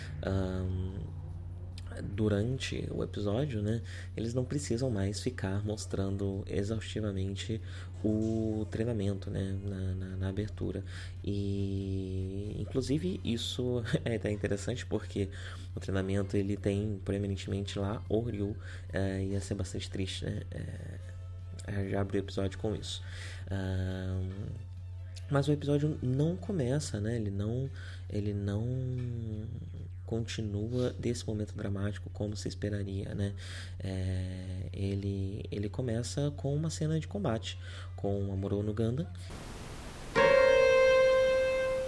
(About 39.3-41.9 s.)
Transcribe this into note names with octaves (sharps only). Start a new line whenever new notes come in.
A#4 C5 C#5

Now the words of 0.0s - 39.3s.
um, durante o episódio, né, eles não precisam mais ficar mostrando exaustivamente o treinamento, né, na, na, na abertura. E, inclusive, isso é até interessante porque o treinamento ele tem preeminentemente lá o Ryu, é, ia ser bastante triste, né, é, já abri o episódio com isso. mas o episódio não começa, né, ele não, ele não continua desse momento dramático como se esperaria, né? É, ele, ele começa com uma cena de combate com Amuro no Ganda